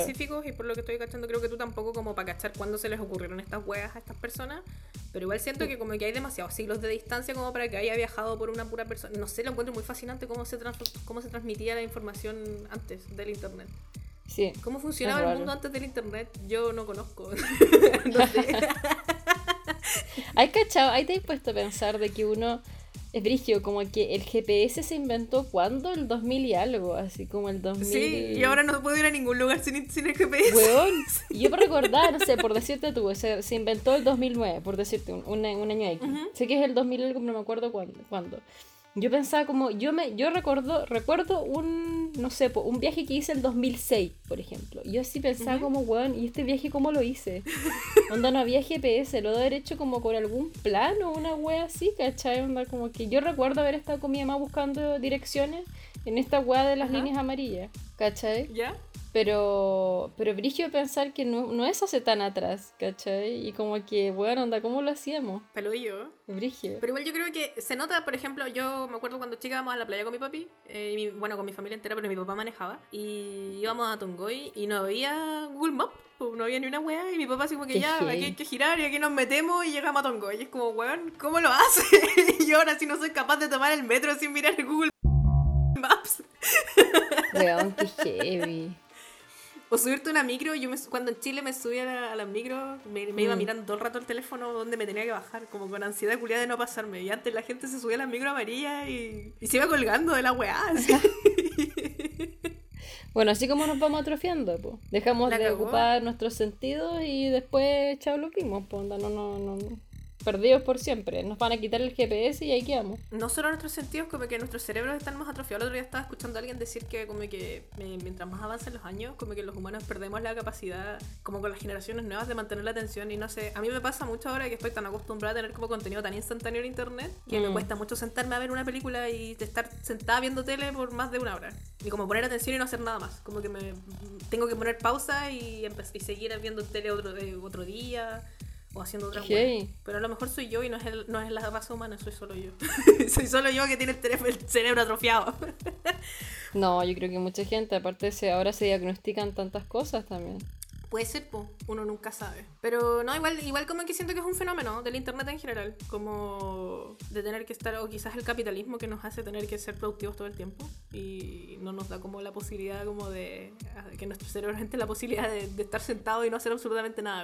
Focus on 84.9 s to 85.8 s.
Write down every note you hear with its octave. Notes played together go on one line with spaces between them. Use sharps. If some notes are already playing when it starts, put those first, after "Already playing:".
C#2
C#2
C#2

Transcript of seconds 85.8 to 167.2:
Maps. Weón, qué heavy. O subirte una micro, yo me, cuando en Chile me subía a la, a micro, me, me iba Mm. mirando todo el rato el teléfono donde me tenía que bajar, como con ansiedad culiada de no pasarme. Y antes la gente se subía a las micro amarillas y, y se iba colgando de la weá. así. Bueno, así como nos vamos atrofiando, pues. Dejamos La de cagó. ocupar nuestros sentidos y después, chao, lo vimos, pues. no, no, no. Perdidos por siempre. Nos van a quitar el GPS y ahí quedamos. no solo nuestros sentidos, como que nuestros cerebros están más atrofiados. El otro día estaba escuchando a alguien decir que como que eh, mientras más avancen los años, como que los humanos perdemos la capacidad, como con las generaciones nuevas, de mantener la atención. Y no sé, a mí me pasa mucho ahora que estoy tan acostumbrada a tener como contenido tan instantáneo en internet, que me Mm. cuesta mucho sentarme a ver una película y estar sentada viendo tele por más de una hora. Y como poner atención y no hacer nada más. Como que me tengo que poner pausa y, y seguir viendo tele otro, eh, otro día. O haciendo otra Ok. weá. Pero a lo mejor soy yo y no es, el- no es la raza humana, soy solo yo. soy solo yo que tiene el cerebro atrofiado. No, yo creo que mucha gente, aparte se, ahora se diagnostican tantas cosas también. Puede ser, po. uno nunca sabe. Pero no, igual, igual como que siento que es un fenómeno del internet en general. Como de tener que estar, o quizás el capitalismo que nos hace tener que ser productivos todo el tiempo. Y no nos da como la posibilidad como de que nuestro cerebro gente la posibilidad de, de estar sentado y no hacer absolutamente nada.